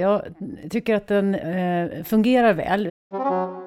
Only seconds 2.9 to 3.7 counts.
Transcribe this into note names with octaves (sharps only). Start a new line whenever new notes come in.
G3
C4
C#4
F#3